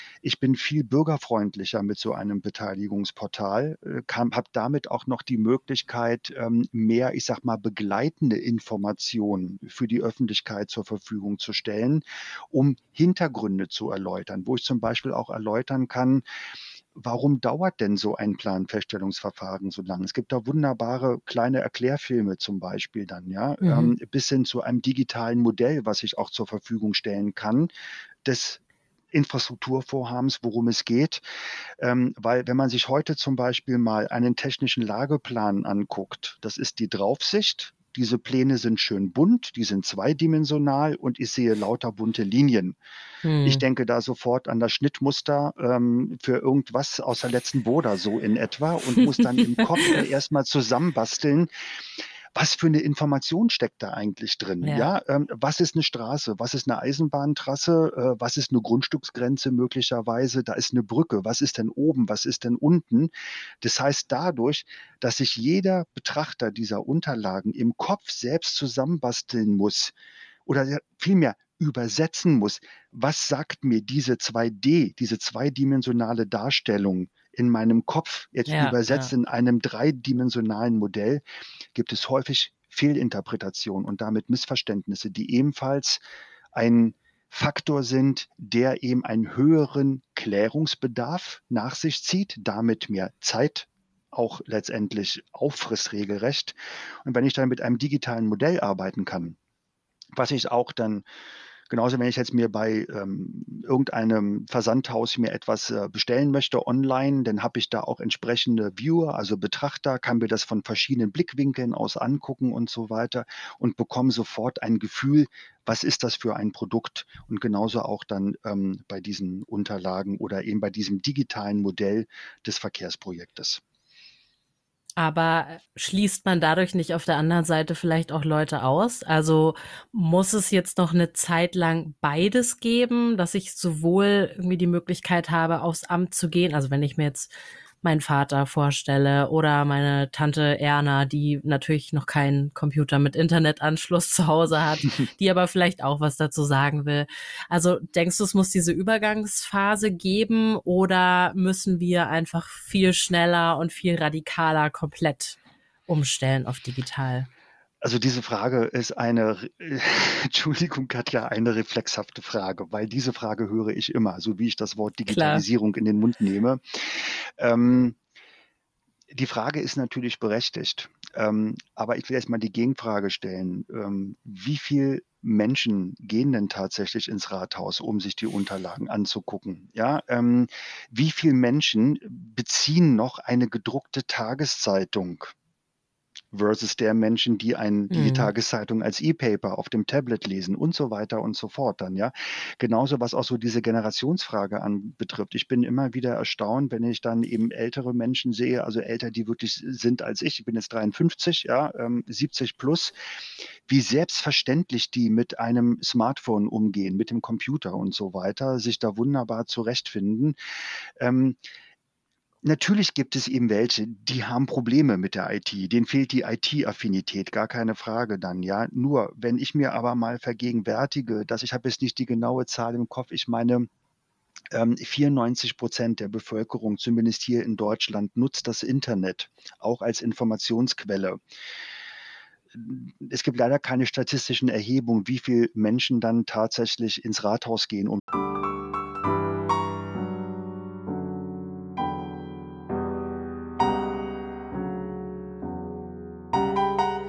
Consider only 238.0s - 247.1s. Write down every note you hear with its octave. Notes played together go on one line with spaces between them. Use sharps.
E6
D2 D3 G3 B5 D6
D6
C#6 E6
C#6 E6
E6
G2 E3 G3 B5 D6
A#5 C#6
G2 F#3
F#2 D3 F#3
E2 D3 F#3 G5 B5
E2 B2 G3
C#2 B2 G3 F#5 A#5
D2 C#3 F#3
E2 C#3 F#3
C#2 C#3 G3 F#5 A#5
G5 B5
F#5 A#5